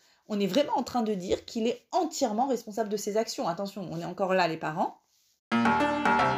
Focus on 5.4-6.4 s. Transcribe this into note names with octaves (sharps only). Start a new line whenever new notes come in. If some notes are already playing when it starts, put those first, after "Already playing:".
A#2
D#2
D4
D#2
C2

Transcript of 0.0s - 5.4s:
on est vraiment en train de dire qu'il est entièrement responsable de ses actions. Attention, on est encore là, les parents.